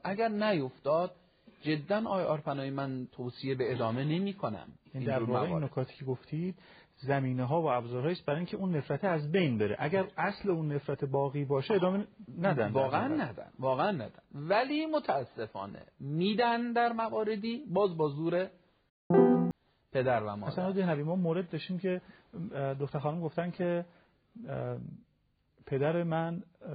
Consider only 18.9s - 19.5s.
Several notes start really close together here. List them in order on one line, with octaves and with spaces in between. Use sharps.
F3 G4 B3